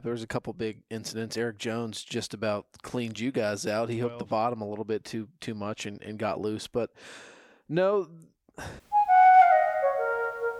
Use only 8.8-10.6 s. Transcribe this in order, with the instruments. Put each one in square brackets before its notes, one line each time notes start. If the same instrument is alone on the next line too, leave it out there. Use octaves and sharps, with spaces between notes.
[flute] G#5
F#5
F5
D#5
C#5
A#4
A#4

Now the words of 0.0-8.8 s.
There was a couple big incidents. Erik Jones just about cleaned you guys out. He hooked the bottom a little bit too too much and, and got loose. But no,